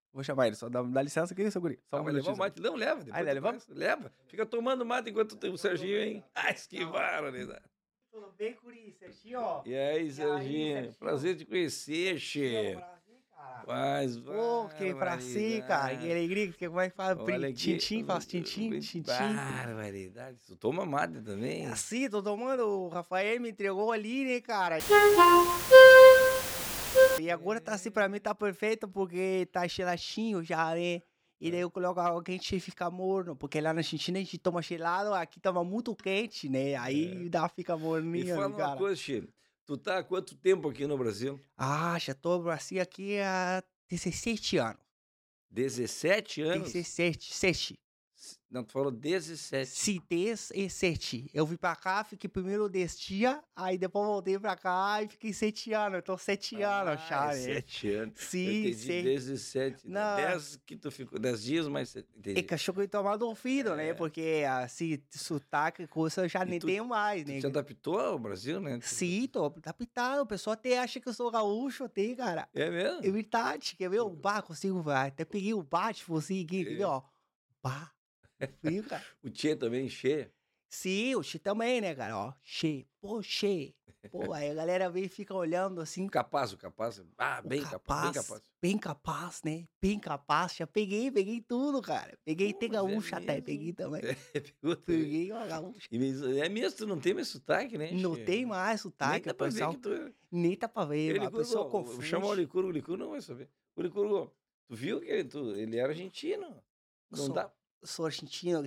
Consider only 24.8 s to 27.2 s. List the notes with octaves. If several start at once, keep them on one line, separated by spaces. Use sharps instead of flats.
G#4
F4
C5
C5